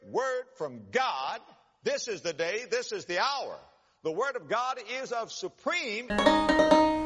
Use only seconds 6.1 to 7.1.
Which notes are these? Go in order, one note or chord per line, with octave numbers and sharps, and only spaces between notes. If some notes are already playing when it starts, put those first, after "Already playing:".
Already playing: G#3
C#5
D#4 D#5
D#4
D#5
D#4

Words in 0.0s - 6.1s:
word from God, this is the day, this is the hour. The Word of God is of supreme